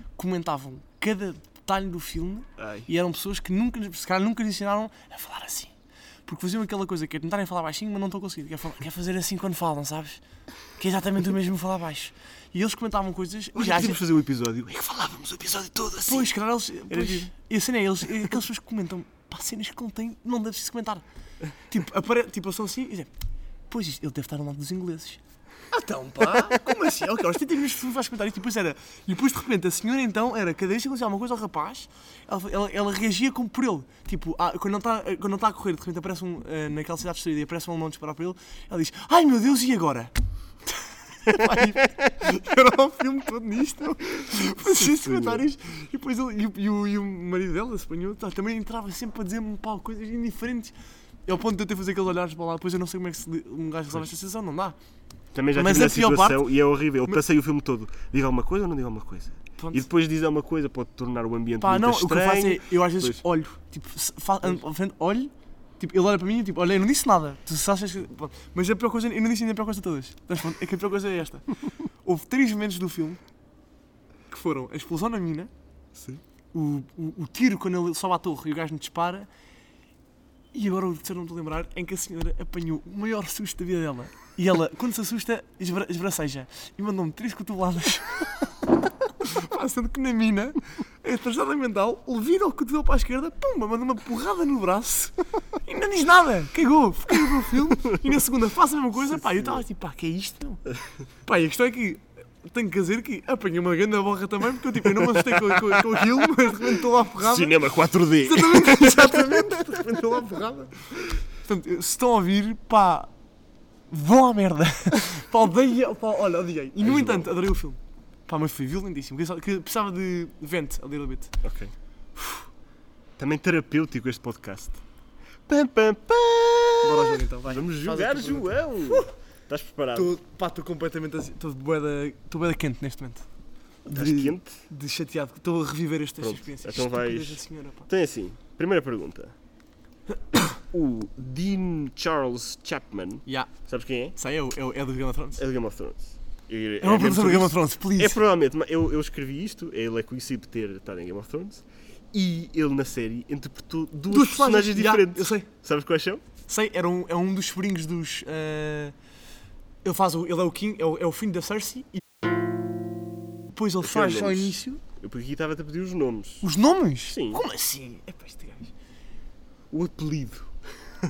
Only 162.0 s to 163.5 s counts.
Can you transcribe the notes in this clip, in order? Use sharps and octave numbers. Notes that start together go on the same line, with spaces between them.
A2 F3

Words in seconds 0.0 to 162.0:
comentavam cada detalhe do filme Ai. e eram pessoas que nunca, se calhar, nunca lhes ensinaram a falar assim. Porque faziam aquela coisa que é tentarem falar baixinho, mas não estão conseguindo. Quer, falar- quer fazer assim quando falam, sabes? Que é exatamente o mesmo falar baixo. E eles comentavam coisas. Hoje já, podíamos fazer o episódio. É que falávamos o episódio todo assim. Pois, calhar eles. Pois, e a cena é, eles, é aquelas pessoas que comentam, pá, cenas que não têm, não se comentar. Tipo, apare, tipo, eles são assim e dizem, pois ele deve estar ao lado dos ingleses. Ah, Então, pá, como assim? Ok, aos 30 minutos vais comentar e depois era. E depois de repente a senhora então era, cada vez que acontecia alguma coisa ao rapaz, ela, ela, ela reagia como por ele. Tipo, ah, quando está quando ele está a correr, de repente aparece um, eh, naquela cidade destruída e aparece um alemão disparar para ele, ela diz, ai meu Deus, e agora? E- Era o filme todo nisto. Fazia comentários. E depois ele, e, o- e o, e o marido dela, espanhol, tá, também entrava sempre a dizer-me coisas indiferentes. É ao ponto de eu ter fazer aqueles olhares para lá. Depois eu não sei como é que se, um gajo resolve esta situação, não dá. Também já Mas tive a essa pior situação parte- e é horrível. Eu passei o filme todo. Diga alguma coisa ou não diga alguma coisa? Pronto. E depois dizer alguma coisa pode tornar o ambiente Pá, muito não, o que eu estranho. faço é, eu às vezes Pois. olho, tipo, fa- frente, olho, tipo, ele olha para mim e tipo, olha, eu não disse nada. Tu achas que. Mas a pior coisa, eu não disse ainda a pior coisa de todas. Mas pronto, é que a pior coisa é esta. Houve três momentos do filme que foram a explosão na mina, Sim. o, o, o tiro quando ele sobe à torre e o gajo me dispara. E agora o terceiro não estou a lembrar em que a senhora apanhou o maior susto da vida dela. E ela, quando se assusta, esbra, esbraceja. E mandou-me três cotoveladas. Pá, sendo que na mina, a transada mental, vira o cotovelo para a esquerda, pumba, manda uma porrada no braço e não diz nada. Cagou, cagou no filme. E na segunda faz a mesma coisa. Pá, eu estava tipo, pá, que é isto? Pá, e a questão é que tenho que dizer que apanhei uma grande borra também, porque eu, tipo, eu não me assustei com, com, com aquilo, mas de repente estou lá a porrada. Cinema 4D. Exatamente, exatamente. De repente estou lá a porrada. Portanto, se estão a ouvir, pá, vão à merda. Pá, odeia, pá, olha, odiei. E no Ai, entanto, adorei o filme. Pá, mas foi violentíssimo. Que, que precisava de vent a little bit. Ok. Também terapêutico este podcast. Pam, pam, pam. Bora ao jogo então, vai. Vamos jogar. João. Estás preparado? Estou, pá, estou completamente assim. Estou boeda, estou boeda quente neste momento. Estás De, quente? de chateado. Estou a reviver estas Pronto, experiências. então vais- senhora. Então é assim, primeira pergunta. O Dean Charles Chapman, Ya, sabes quem é? sei, é, o- é, é do Game of Thrones. É do Game of Thrones. É, É uma produção do Game of Thrones, please. É provavelmente, mas eu, eu escrevi isto, ele é conhecido por ter estado em Game of Thrones e ele na série interpretou duas, Duas personagens Ya, diferentes. eu sei. Sabes quais são? Sei, era um, é um dos sobrinhos dos. eh, ele faz o, ele é o King, é o, é o filho da Cersei e